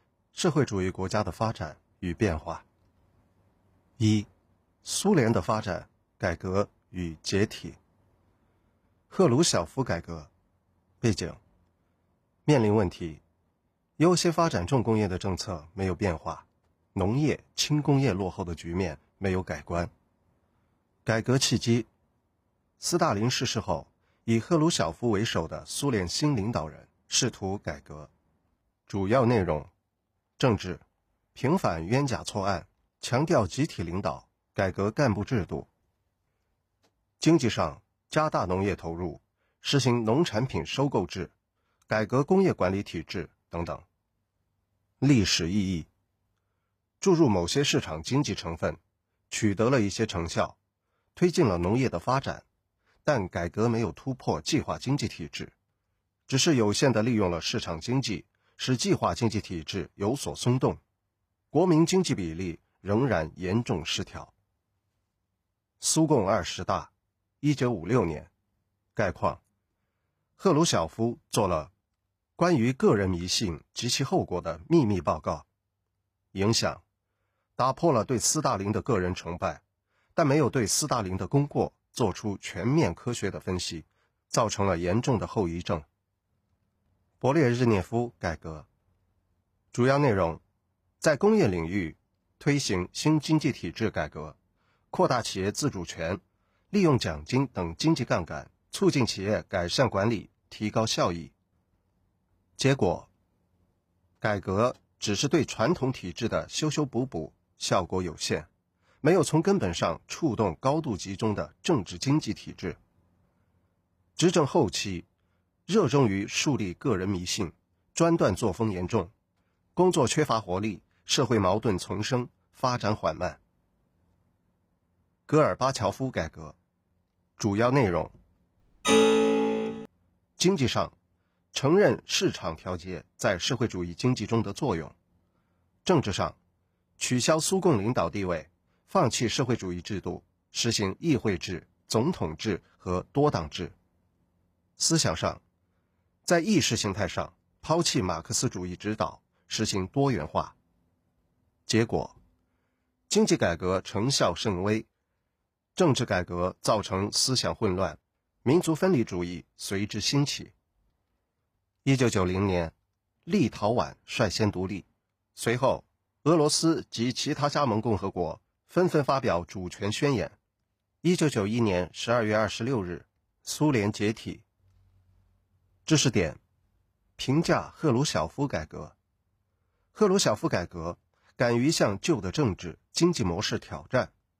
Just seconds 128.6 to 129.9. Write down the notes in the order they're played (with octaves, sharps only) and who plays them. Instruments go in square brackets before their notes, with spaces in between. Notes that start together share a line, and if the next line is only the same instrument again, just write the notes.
[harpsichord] A1 C#4 A4 D5 B5 D#6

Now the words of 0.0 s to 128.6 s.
社会主义国家的发展与变化。一、苏联的发展、改革与解体。赫鲁晓夫改革背景：面临问题，优先发展重工业的政策没有变化，农业、轻工业落后的局面没有改观。改革契机：斯大林逝世后，以赫鲁晓夫为首的苏联新领导人试图改革。主要内容：政治，平反冤假错案，强调集体领导，改革干部制度；经济上，加大农业投入，实行农产品收购制，改革工业管理体制等等。历史意义：注入某些市场经济成分，取得了一些成效，推进了农业的发展，但改革没有突破计划经济体制，只是有限的利用了市场经济。使计划经济体制有所松动，国民经济比例仍然严重失调。苏共二十大，一九五六年，概况：赫鲁晓夫做了关于个人迷信及其后果的秘密报告，影响打破了对斯大林的个人崇拜，但没有对斯大林的功过做出全面科学的分析，造成了严重的后遗症。勃列日涅夫改革主要内容，在工业领域推行新经济体制改革，扩大企业自主权，利用奖金等经济杠杆，促进企业改善管理，提高效益。结果，改革只是对传统体制的修修补补，效果有限，没有从根本上触动高度集中的政治经济体制。执政后期。热衷于树立个人迷信，专断作风严重，工作缺乏活力，社会矛盾丛生，发展缓慢。戈尔巴乔夫改革主要内容：